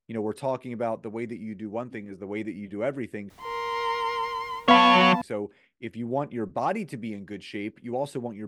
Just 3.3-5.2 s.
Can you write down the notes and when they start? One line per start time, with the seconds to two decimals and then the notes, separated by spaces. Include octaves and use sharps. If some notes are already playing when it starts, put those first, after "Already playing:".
3.41 A#4 C6
4.68 F#3 B3 C#5 F5 A5 B5